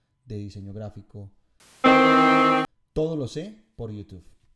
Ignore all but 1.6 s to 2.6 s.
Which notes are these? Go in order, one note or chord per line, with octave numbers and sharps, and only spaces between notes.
D#3 E3 C4